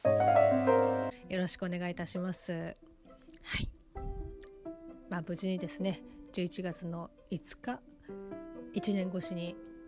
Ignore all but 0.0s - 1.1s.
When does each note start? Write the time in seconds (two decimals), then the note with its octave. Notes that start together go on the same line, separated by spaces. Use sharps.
0.05 G#2 C#5 D#5
0.20 F#5
0.28 F5
0.35 D5 E5
0.51 C4
0.67 A#4 C5